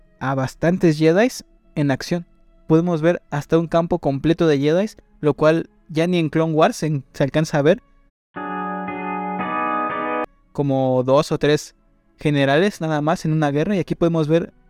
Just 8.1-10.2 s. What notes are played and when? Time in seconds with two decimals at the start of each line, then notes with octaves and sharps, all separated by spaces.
8.36 F#3 D4 G#4
8.88 F#3 D4 G#4
9.39 B3 D#4 G#4 B4 D5
9.90 B3 D#4 G#4 B4 D5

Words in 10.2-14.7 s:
como dos o tres generales nada más en una guerra, y aquí podemos ver